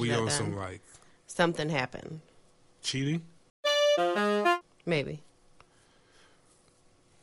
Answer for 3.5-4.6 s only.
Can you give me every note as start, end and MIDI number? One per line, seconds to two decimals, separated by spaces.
3.65 3.94 74
3.97 4.15 53
4.16 4.40 56
4.45 4.54 65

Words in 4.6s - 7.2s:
Maybe.